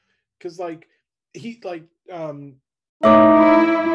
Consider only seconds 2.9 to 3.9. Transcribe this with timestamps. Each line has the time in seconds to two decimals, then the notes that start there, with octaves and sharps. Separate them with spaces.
3.03 A2 B3 D#4 C#5 E5 D6
3.34 E4